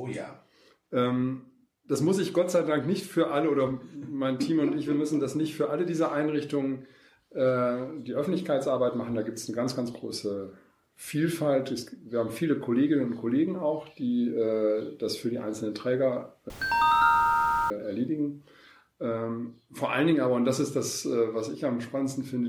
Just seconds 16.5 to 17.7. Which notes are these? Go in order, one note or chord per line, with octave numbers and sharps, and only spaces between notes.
G6
A#5
D#6
E6
F6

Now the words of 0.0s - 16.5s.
Oh ja. Ähm, das muss ich Gott sei Dank nicht für alle oder mein Team und ich, wir müssen das nicht für alle diese Einrichtungen äh, die Öffentlichkeitsarbeit machen. Da gibt es eine ganz, ganz große Vielfalt. Wir haben viele Kolleginnen und Kollegen auch, die äh, das für die einzelnen Träger äh,